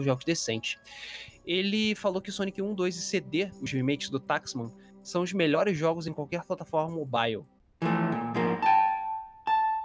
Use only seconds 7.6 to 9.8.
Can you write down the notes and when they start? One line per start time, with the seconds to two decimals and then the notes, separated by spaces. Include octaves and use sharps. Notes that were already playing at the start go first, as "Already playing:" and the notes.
7.82 E3 F3 A3
8.12 A#2
8.34 G#2 F3 A#3
8.62 G5 A5
9.47 A5